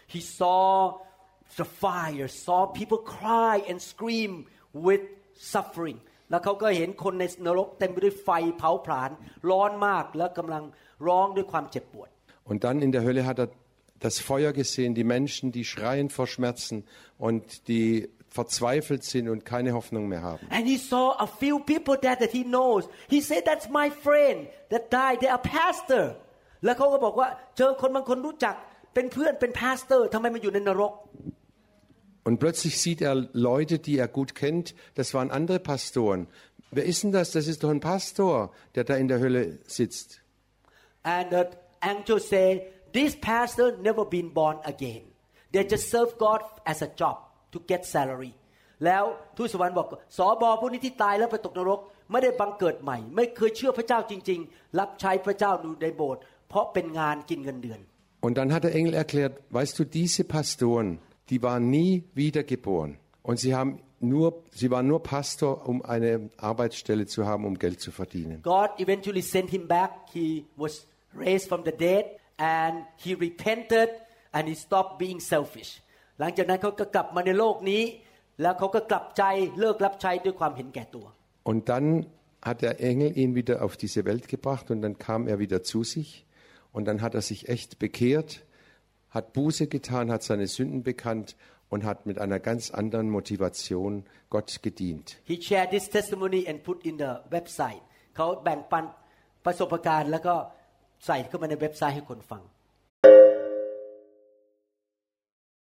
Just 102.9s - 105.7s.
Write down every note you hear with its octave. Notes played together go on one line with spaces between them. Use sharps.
D#4 G#4 C5 C#5 D#5 E5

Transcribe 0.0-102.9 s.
He saw the fire saw people cry and scream with suffering แล้วเขาก็เห็นคนในนรกเต็มไปด้วยไฟเผาผลาญร้อนมากแล้วกำลังร้องด้วยความเจ็บปวด Und dann in der Hölle hat er das Feuer gesehen, die Menschen, die schreien vor Schmerzen und die verzweifelt sind und keine Hoffnung mehr haben. And he saw a few people there that he knows. He said, "That's my friend that died. They are pastor." แล้วเขาก็บอกว่าเจอคนบางคนรู้จัก เป็นเพื่อนเป็น pastor ทำไมมาอยู่ในนรก Und plötzlich sieht er Leute, die er gut kennt. Das waren andere Pastoren. Wer ist denn das? Das ist doch ein Pastor, der da in der Hölle sitzt. And the angel said, "This pastor never been born again. They just serve God as a job to get salary." แล้วทูตสวรรค์บอกสอบอผู้นี้ที่ตายแล้วไปตกนรกไม่ได้บังเกิดใหม่ ไม่เคยเชื่อพระเจ้าจริง ๆ รับใช้พระเจ้าอยู่ในโบสถ์เพราะเป็นงานกินเงินเดือน Und dann hat der Engel erklärt, weißt du, diese Pastoren, die waren nie wiedergeboren. Und sie haben nur, sie waren nur Pastor, um eine Arbeitsstelle zu haben, um Geld zu verdienen. God eventually sent him back. He was raised from the dead and he repented and he stopped being selfish. หลังจากนั้นเขาก็กลับมาในโลกนี้แล้วเขาก็กลับใจเลิกรับใช้ด้วยความเห็นแก่ตัว Und dann hat der Engel ihn wieder auf diese Welt gebracht und dann kam er wieder zu sich und dann hat er sich echt bekehrt, hat Buße getan, hat seine Sünden bekannt und hat mit einer ganz anderen Motivation Gott gedient. He shared this testimony and put in the website เขาแบ่งปันประสบการณ์แล้วก็ใส่เข้ามาในเว็บไซต์ให้คนฟัง